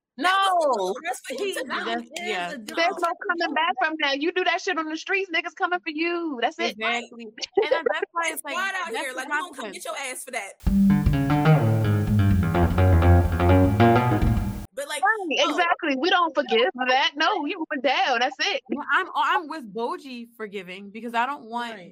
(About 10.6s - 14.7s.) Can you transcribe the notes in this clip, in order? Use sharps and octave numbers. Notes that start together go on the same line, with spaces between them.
G3
D3
D3
C#3
D3
D#3
A2
G#2
G#2
G2
F2
E2
F2
E2
F2
F#2
E2
F2
F2
E2
F2
F#2
G#2
A#2
B2
G#2
G#2
A2
G2